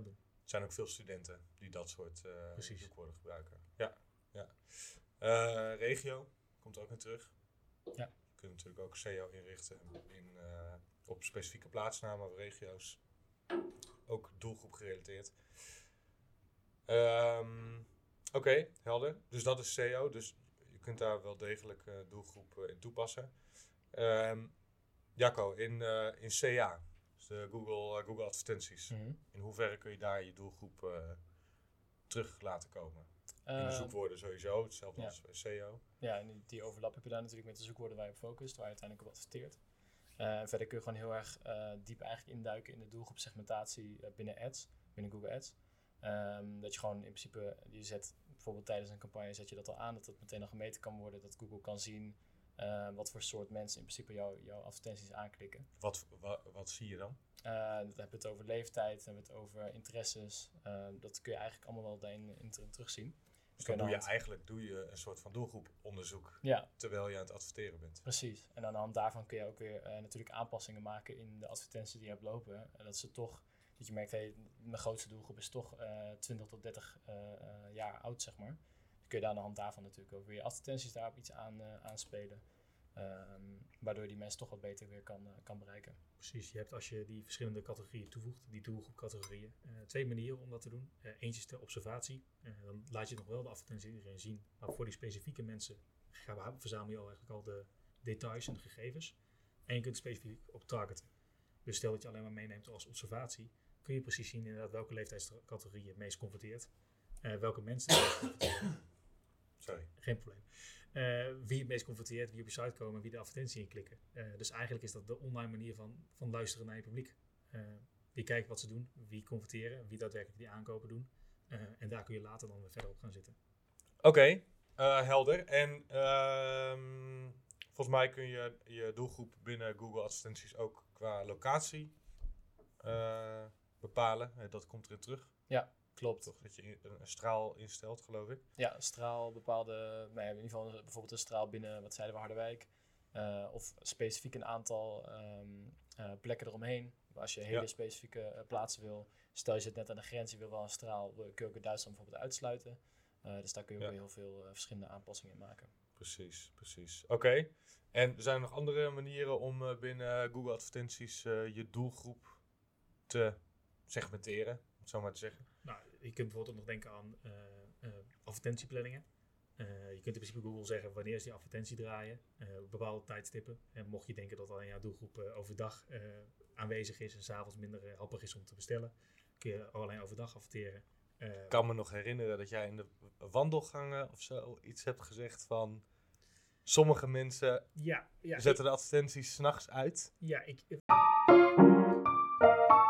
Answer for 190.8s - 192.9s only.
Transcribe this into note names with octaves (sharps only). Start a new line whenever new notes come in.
A5 A#5 D6 D#6
F4 C#5
F#3 G3 C#4 F4 A#4
D6
A#4 D#5 F5
A5 C#6 E6